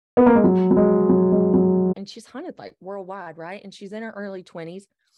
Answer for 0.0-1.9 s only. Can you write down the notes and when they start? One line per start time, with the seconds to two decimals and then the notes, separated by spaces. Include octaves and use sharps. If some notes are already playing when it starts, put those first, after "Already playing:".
0.17 B3
0.26 A#3
0.35 G#3
0.44 F#3
0.71 F#3
0.77 G#3
1.09 F#3
1.32 G#3
1.54 F#3